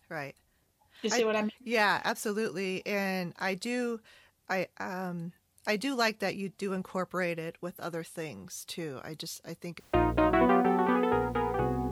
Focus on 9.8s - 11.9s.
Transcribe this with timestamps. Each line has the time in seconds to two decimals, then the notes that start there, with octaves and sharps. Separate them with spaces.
9.93 A#1 D#4 F4
10.17 F#3 D#4 F4
10.33 E4 F#4
10.41 B3
10.49 F4 G4
10.64 F#3 G4 A4
10.79 F#4
10.86 B3 G4
10.95 G#4
11.03 A4
11.11 A#1 G#4 A#4
11.35 B3 G#4 A#4
11.54 G4
11.59 C2 F#4 G#4